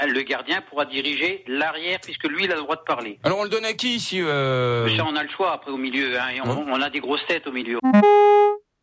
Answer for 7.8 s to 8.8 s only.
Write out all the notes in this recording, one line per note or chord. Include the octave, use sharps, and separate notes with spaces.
C4
G#3
G#4